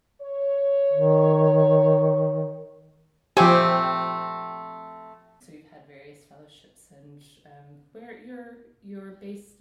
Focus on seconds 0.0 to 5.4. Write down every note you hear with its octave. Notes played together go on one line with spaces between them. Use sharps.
C#5
D#3
F3 A3 C4 G4 G#5